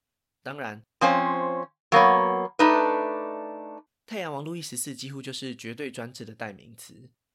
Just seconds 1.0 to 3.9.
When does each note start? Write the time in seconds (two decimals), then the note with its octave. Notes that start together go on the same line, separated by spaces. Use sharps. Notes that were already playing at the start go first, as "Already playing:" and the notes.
1.01 F3 C4 C#4 C5
1.92 F#3 A#3 B3 C#5
2.59 A3 D4 D#4 B4